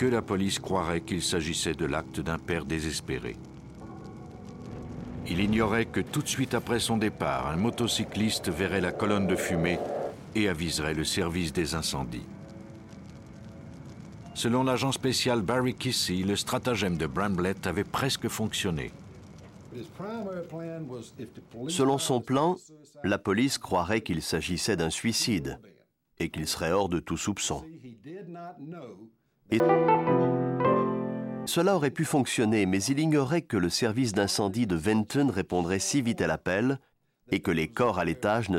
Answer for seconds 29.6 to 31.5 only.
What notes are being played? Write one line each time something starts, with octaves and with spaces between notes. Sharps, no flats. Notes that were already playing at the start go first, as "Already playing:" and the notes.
Already playing: E3 B3 F4 B4 D5
G4
A4
C3 F3 B3 B4
B4
F3 A3 C4 G4 C5 D5